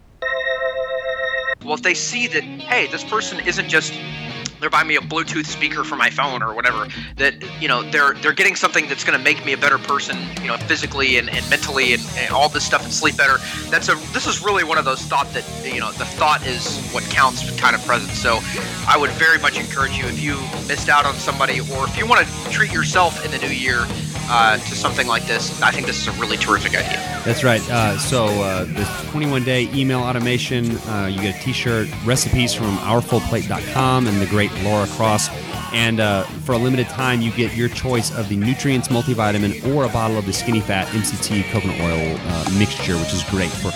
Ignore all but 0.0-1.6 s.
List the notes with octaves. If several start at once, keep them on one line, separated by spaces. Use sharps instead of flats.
C5 E5 A#6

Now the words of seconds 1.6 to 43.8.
Well, if they see that hey, this person isn't just they're buying me a Bluetooth speaker for my phone or whatever that you know they're they're getting something that's going to make me a better person you know physically and, and mentally and, and all this stuff and sleep better. That's a this is really one of those thought that you know the thought is what counts kind of present. So i would very much encourage you if you missed out on somebody or if you want to treat yourself in the new year uh, to something like this i think this is a really terrific idea. That's right. Uh, so uh, the 21 day email automation, uh, you get a t-shirt, recipes from ourfullplate.com and the great Laura Cross. And uh, for a limited time, you get your choice of the nutreince multivitamin or a bottle of the Skinny Fat MCT coconut oil uh, mixture, which is great for